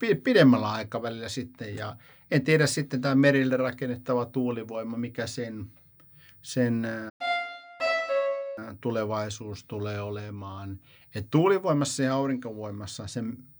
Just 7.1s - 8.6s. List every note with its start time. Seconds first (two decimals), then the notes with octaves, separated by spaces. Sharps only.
7.21 F5
7.80 E5
8.09 C#5